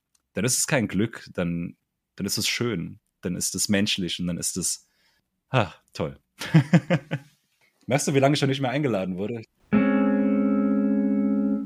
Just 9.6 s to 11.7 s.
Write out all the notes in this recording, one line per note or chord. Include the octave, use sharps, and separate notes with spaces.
G#3 C4 C#4